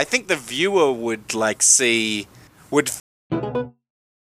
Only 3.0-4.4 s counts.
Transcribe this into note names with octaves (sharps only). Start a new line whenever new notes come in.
C#2 B2 E3 G#3 B3 E4
G#3 G#4
B3 B4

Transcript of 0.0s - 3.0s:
think the viewer would like see would